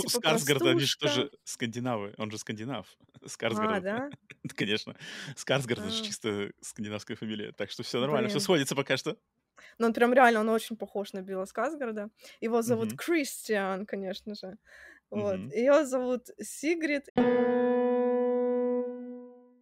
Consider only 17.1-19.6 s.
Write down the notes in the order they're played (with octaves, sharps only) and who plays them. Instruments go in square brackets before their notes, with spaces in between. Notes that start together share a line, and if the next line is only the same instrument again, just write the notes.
[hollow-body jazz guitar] A#3 B3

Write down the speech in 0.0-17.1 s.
типа, Сказгард, они же тоже скандинавы. Он же скандинав. Скарсгард. А, да? Конечно. Скарсгард— это же а. чисто скандинавская фамилия. Так что все нормально, все сходится пока что. Но он прям реально, он очень похож на Билла Сказгарда. Его зовут mm-hmm. Кристиан, конечно же. Вот. Mm-hmm. Ее зовут Сигрид,